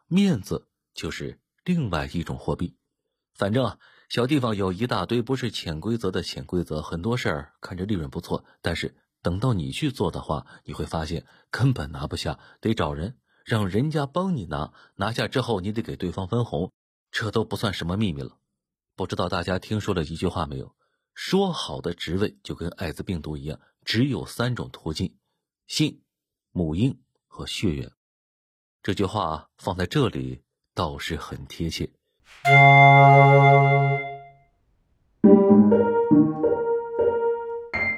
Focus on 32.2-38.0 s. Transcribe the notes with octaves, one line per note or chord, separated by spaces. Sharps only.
C#3 F5
G3
G#2
A#4
D#3
A#4
A#4
C7